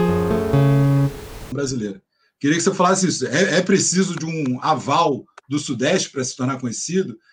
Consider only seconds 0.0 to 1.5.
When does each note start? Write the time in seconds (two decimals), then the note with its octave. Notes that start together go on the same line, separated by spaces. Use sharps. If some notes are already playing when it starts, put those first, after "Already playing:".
Already playing: F3 G#4
0.08 F#2
0.31 A3
0.53 C#3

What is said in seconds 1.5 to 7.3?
brasileira. Queria que você falasse isso. É, é preciso de um aval do Sudeste para se tornar conhecido?